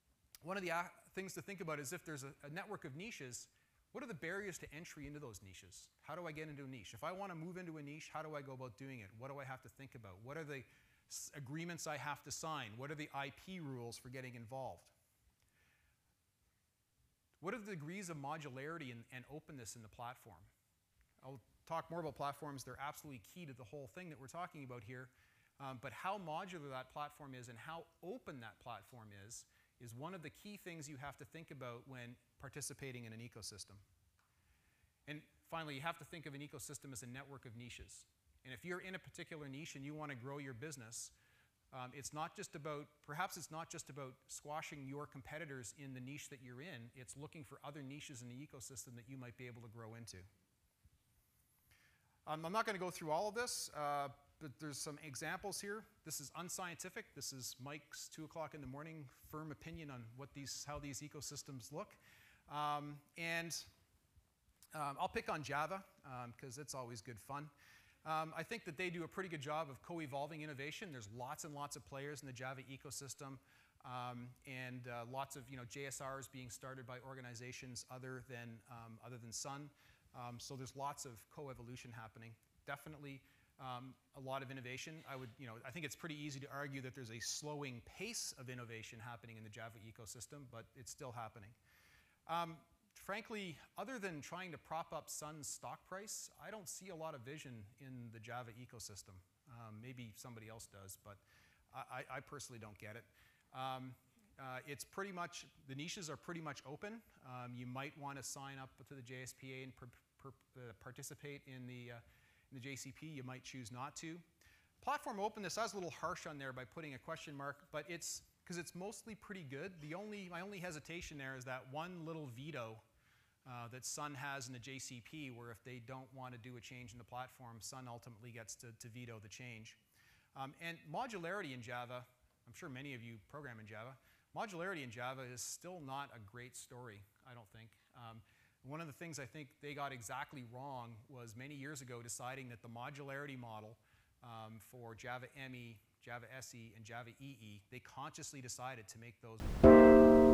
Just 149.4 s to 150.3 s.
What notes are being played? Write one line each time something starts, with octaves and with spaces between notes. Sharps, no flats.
A#3 D#4 G4 C5 E5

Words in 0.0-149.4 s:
one of the things to think about is if there's a, a network of niches, what are the barriers to entry into those niches? How do I get into a niche? If I want to move into a niche, how do I go about doing it? What do I have to think about? What are the agreements I have to sign? What are the IP rules for getting involved? What are the degrees of modularity and, and openness in the platform? I'll talk more about platforms. They're absolutely key to the whole thing that we're talking about here. Um, but how modular that platform is and how open that platform is, is one of the key things you have to think about when participating in an ecosystem. And finally, you have to think of an ecosystem as a network of niches. And if you're in a particular niche and you want to grow your business, um, it's not just about, perhaps it's not just about squashing your competitors in the niche that you're in, it's looking for other niches in the ecosystem that you might be able to grow into. Um, I'm not going to go through all of this, uh, but there's some examples here. This is unscientific. This is Mike's 2 o'clock in the morning firm opinion on what these, how these ecosystems look. Um, and um, I'll pick on Java because um, it's always good fun. Um, I think that they do a pretty good job of co-evolving innovation. There's lots and lots of players in the Java ecosystem, um, and uh, lots of you know JSRs being started by organizations other than um, other than Sun. Um, so there's lots of co-evolution happening. Definitely um, a lot of innovation. I would you know I think it's pretty easy to argue that there's a slowing pace of innovation happening in the Java ecosystem, but it's still happening. Um, frankly, other than trying to prop up Sun's stock price, I don't see a lot of vision in the Java ecosystem. Um, maybe somebody else does, but I, I personally don't get it. Um, uh, it's pretty much, the niches are pretty much open. Um, you might want to sign up to the JSPA and per, per, uh, participate in the, uh, in the JCP. You might choose not to. Platform openness, I was a little harsh on there by putting a question mark, but it's because it's mostly pretty good. The only, my only hesitation there is that one little veto uh, that Sun has in the JCP, where if they don't want to do a change in the platform, Sun ultimately gets to, to veto the change. Um, and modularity in Java, I'm sure many of you program in Java, modularity in Java is still not a great story, I don't think. Um, one of the things I think they got exactly wrong was many years ago deciding that the modularity model um, for Java ME Java SE, and Java EE, they consciously decided to make those